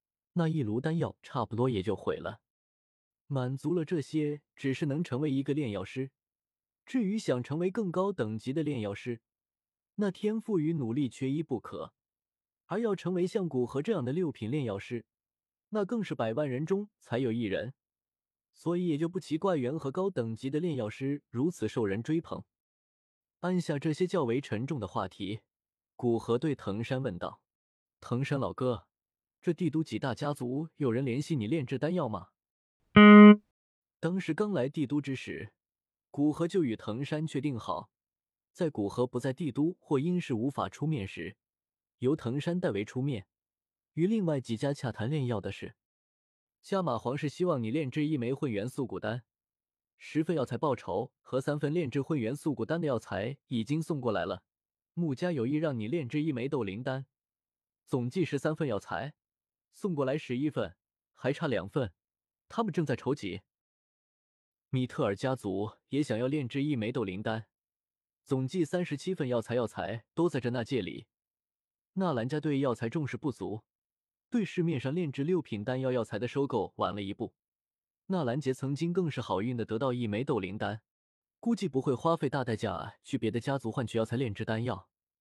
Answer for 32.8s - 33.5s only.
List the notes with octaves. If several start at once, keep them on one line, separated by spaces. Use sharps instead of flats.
G#3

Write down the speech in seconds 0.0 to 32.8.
那一炉丹药差不多也就毁了。满足了这些，只是能成为一个炼药师。至于想成为更高等级的炼药师，那天赋与努力缺一不可。而要成为像古河这样的六品炼药师，那更是百万人中才有一人。所以也就不奇怪，元和高等级的炼药师如此受人追捧。按下这些较为沉重的话题，古河对藤山问道：“藤山老哥，这帝都几大家族有人联系你炼制丹药吗？”